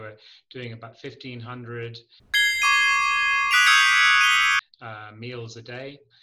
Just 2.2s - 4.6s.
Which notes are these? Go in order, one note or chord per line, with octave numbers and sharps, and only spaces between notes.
G#6 C7 G7
C#6 D6 D#7
D#6 F#6 B6 D7 F7
D#6 E6 G6 G#6 C#7 F7
D#7 G7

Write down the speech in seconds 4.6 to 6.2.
uh, meals a day.